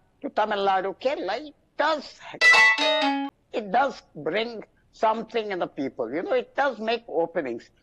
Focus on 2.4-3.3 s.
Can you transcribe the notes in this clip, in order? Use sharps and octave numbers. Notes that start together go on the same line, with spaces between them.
E5 E6
E5 A5 A#5 C#6
D4 D#5
C#4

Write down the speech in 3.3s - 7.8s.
it does bring something in the people. You know, it does make openings.